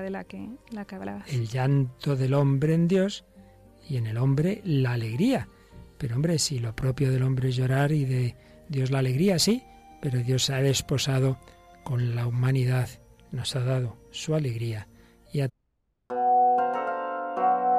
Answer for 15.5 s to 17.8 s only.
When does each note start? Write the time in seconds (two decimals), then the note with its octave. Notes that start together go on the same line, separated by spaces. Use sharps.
16.10 B2
16.58 C5 F5 A#5
16.73 D4 A4 A#5
16.87 F5
17.36 B2 F#3 C5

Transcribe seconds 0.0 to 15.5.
de la que, la que hablabas. El llanto del hombre en Dios y en el hombre la alegría. Pero hombre, si lo propio del hombre es llorar y de Dios la alegría, sí, pero Dios se ha desposado con la humanidad, nos ha dado su alegría ha